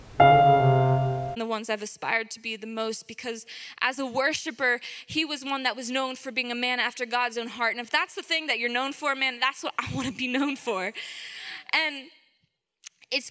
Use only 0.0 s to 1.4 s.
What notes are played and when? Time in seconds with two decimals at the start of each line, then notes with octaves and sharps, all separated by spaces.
0.20 C#3 F5
0.31 D3
0.42 C#3
0.59 C3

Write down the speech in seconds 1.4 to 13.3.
of the ones I've aspired to be the most because as a worshiper, he was one that was known for being a man after God's own heart. And if that's the thing that you're known for, man, that's what I want to be known for. And it's